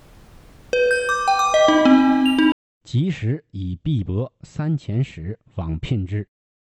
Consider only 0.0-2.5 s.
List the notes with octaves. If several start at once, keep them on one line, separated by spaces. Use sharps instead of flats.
B4
G6
D6
G5
D6
D#5
D#4
C4
F7
D#4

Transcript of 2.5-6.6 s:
及时以币帛三千石往聘之。